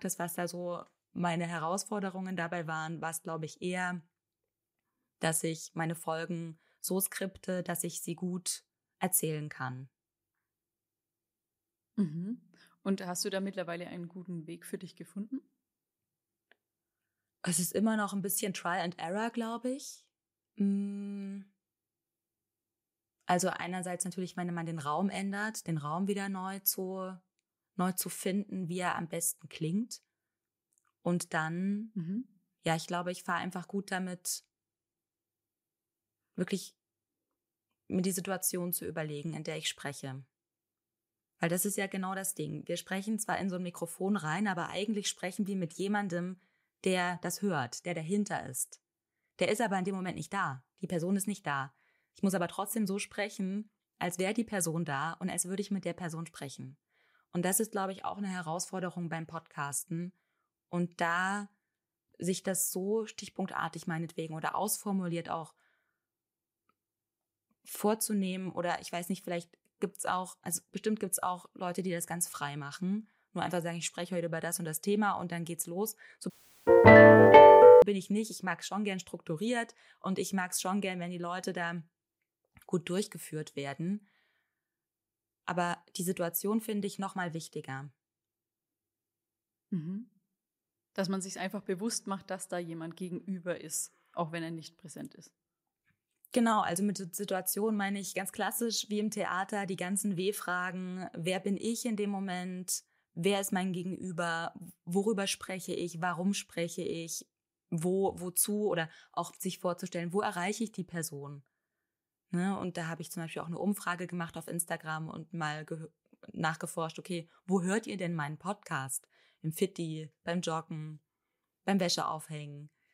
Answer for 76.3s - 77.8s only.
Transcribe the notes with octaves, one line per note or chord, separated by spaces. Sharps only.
F3 A#4
A2 A3 B3 D4 B6
A6
G2
A4 D5
B4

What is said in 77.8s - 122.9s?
bin ich nicht. Ich mag schon gern strukturiert und ich mag es schon gern, wenn die Leute da gut durchgeführt werden. Aber die Situation finde ich noch mal wichtiger. Mhm. Dass man sich einfach bewusst macht, dass da jemand gegenüber ist, auch wenn er nicht präsent ist. Genau, also mit Situation meine ich ganz klassisch wie im Theater die ganzen W-Fragen. Wer bin ich in dem Moment? Wer ist mein Gegenüber? Worüber spreche ich? Warum spreche ich? Wo, wozu? Oder auch sich vorzustellen, wo erreiche ich die Person? Ne? Und da habe ich zum Beispiel auch eine Umfrage gemacht auf Instagram und mal nachgeforscht, okay, wo hört ihr denn meinen Podcast? Im Fitti, beim Joggen, beim Wäscheaufhängen.